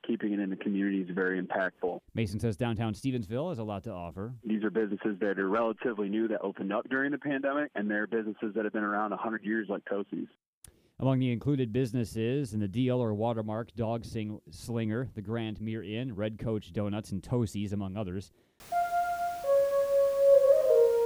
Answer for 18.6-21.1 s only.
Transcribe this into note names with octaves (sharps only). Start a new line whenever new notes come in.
F5
C#5
C#5
C#5
C5
C#5
D#5
C5
A#4